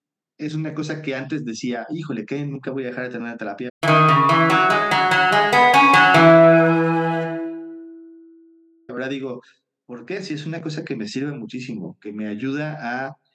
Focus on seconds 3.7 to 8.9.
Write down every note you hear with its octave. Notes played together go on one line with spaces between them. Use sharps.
E3
D#3
C#3
E3
F#3
G#3
F#3
F#3
G#3
B3
C#4
F#3
E3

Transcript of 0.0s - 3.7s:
es una cosa que antes decía, híjole, que nunca voy a dejar de tener una terapia.